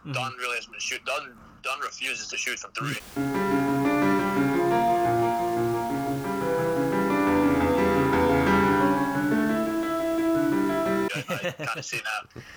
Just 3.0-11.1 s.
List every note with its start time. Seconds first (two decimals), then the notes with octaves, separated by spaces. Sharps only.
3.16 C#3
3.34 G3
3.51 C#3
3.68 C#3
3.85 D4
4.02 G3
4.19 G3
4.36 C#3
4.54 F3
4.71 A#3
4.88 F3
5.05 A#2
5.22 A#3
5.39 F3
5.57 A#2
5.73 A#3
5.90 C#3
6.07 C#3
6.24 G3
6.41 E3
6.59 E3
6.76 C#3
6.92 G3
7.10 D4
7.27 E2
7.44 C#3
7.60 E2
7.78 G3
7.95 C#3
8.13 E2
8.29 C#3
8.46 G3
8.63 D3
8.80 C#4
8.97 C#4
9.15 D3
9.31 A3
9.49 E4
9.67 E4
9.83 E4
10.00 E4
10.18 E4
10.35 D3
10.52 G3
10.69 E4
10.86 G3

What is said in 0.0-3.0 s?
Mm-hmm. Dunn really has been shoot. Dunn Dunn refuses to shoot from three.